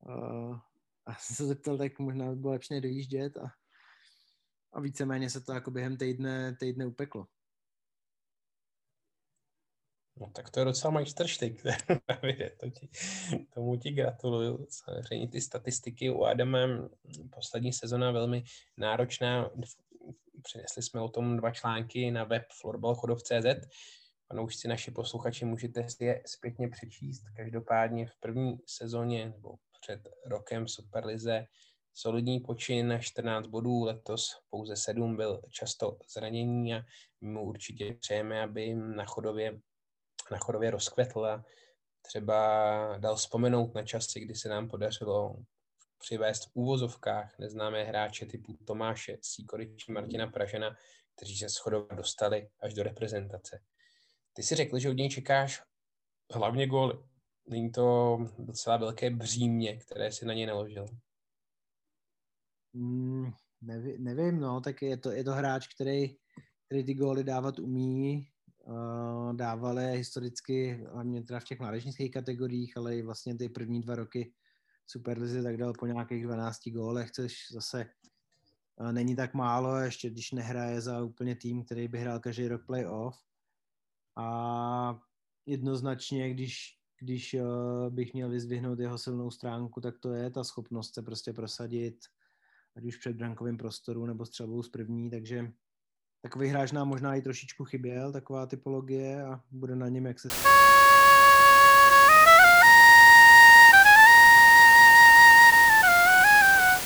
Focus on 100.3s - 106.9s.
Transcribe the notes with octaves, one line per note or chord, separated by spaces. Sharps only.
C#5
C#5
D#5
E5
F#5
F5
A#5
G5
G#5
A5
A#5
A#5
A5
F#5
F5
F#5
G#5
G5
F#5